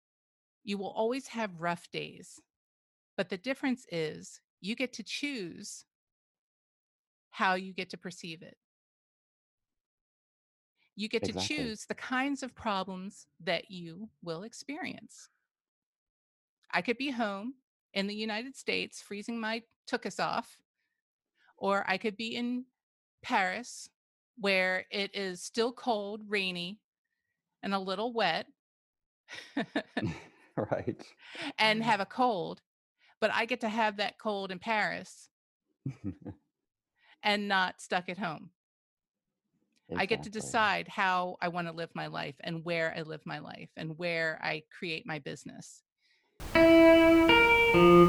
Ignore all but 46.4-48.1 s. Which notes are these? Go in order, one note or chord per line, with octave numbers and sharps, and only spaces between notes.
E4
A#4
F3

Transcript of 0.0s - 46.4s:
You will always have rough days. But the difference is you get to choose how you get to perceive it. You get exactly. to choose the kinds of problems that you will experience. I could be home in the United States freezing my tuchus off, or I could be in Paris where it is still cold, rainy, and a little wet. right. And mm-hmm. have a cold. But I get to have that cold in Paris and not stuck at home. Exactly. I get to decide how I want to live my life and where I live my life and where I create my business.